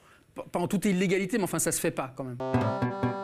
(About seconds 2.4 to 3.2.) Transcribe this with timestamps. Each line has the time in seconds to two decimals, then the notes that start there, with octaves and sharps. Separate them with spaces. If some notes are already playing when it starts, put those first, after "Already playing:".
Already playing: C3
2.54 B2
2.61 A2 G3
2.82 B2
2.88 G3
3.03 B2